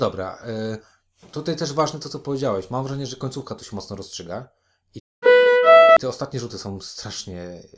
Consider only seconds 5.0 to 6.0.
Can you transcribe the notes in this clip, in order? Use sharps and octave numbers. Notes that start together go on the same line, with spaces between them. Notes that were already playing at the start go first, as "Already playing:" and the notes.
B4
E5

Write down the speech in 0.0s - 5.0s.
dobra, e, tutaj też ważne to, co powiedziałeś. Mam wrażenie, że końcówka tu się mocno rozstrzyga i